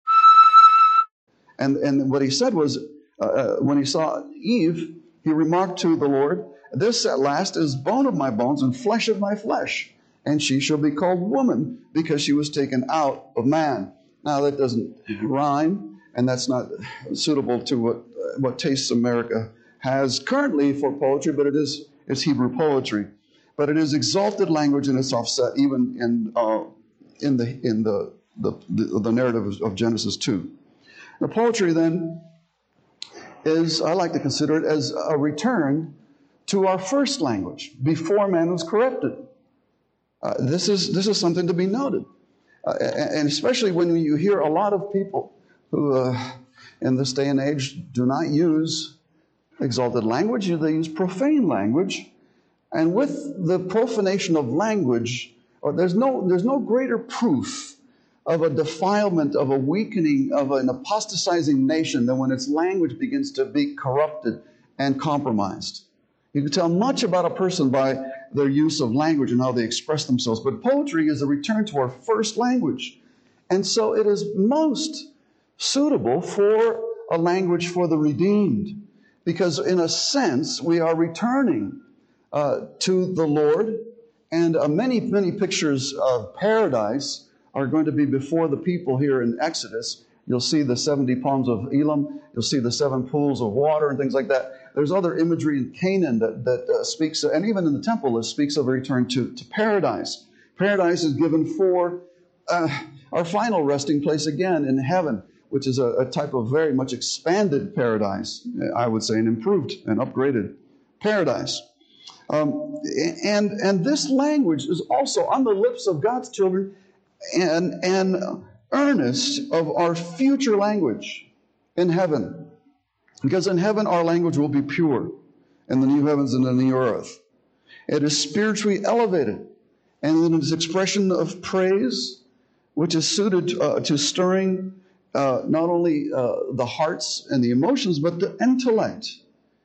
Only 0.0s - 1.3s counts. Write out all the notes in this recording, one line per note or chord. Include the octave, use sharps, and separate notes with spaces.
E6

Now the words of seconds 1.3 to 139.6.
And, and what he said was, uh, uh, when he saw Eve, he remarked to the Lord, This at last is bone of my bones and flesh of my flesh, and she shall be called woman because she was taken out of man. Now that doesn't rhyme, and that's not suitable to what, what Tastes America has currently for poetry, but it is it's Hebrew poetry. But it is exalted language and it's offset even in, uh, in, the, in the the, the, the narrative of Genesis 2. The poetry then is, I like to consider it as a return to our first language before man was corrupted. Uh, this, is, this is something to be noted. Uh, and especially when you hear a lot of people who, uh, in this day and age, do not use exalted language, they use profane language. And with the profanation of language, or there's no, there's no greater proof of a defilement, of a weakening, of an apostatizing nation than when its language begins to be corrupted and compromised. You can tell much about a person by their use of language and how they express themselves, but poetry is a return to our first language. And so it is most suitable for a language for the redeemed, because in a sense, we are returning uh, to the Lord, and uh, many, many pictures of paradise are going to be before the people here in Exodus. You'll see the 70 palms of Elim, You'll see the seven pools of water and things like that. there's other imagery in Canaan that, that uh, speaks, and even in the temple, that speaks of a return to, to paradise. Paradise is given for uh, our final resting place again in heaven, which is a, a type of very much expanded paradise, I would say, an improved and upgraded paradise. Um, and, and this language is also on the lips of God's children and, and earnest of our future language in heaven. Because in heaven, our language will be pure in the new heavens and the new earth. It is spiritually elevated and in its expression of praise, which is suited uh, to stirring uh, not only uh, the hearts and the emotions, but the intellect